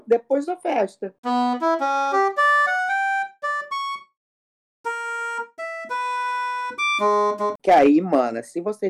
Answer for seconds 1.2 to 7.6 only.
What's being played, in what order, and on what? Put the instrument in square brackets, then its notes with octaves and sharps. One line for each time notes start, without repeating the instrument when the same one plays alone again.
[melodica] B3
E4
C#4
G4
D5
F#5
G5
D5
C#6
A#4
E5
B4
D6
G#3
G#3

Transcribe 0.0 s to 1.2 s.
Depois da festa.